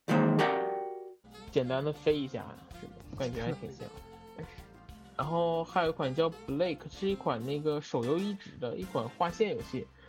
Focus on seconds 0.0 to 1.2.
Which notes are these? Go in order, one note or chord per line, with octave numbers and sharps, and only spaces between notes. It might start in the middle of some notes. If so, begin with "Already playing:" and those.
B1 E2 D#3 G#3 A#3 C5
F#4 G4 A#4 D5 F#5 G5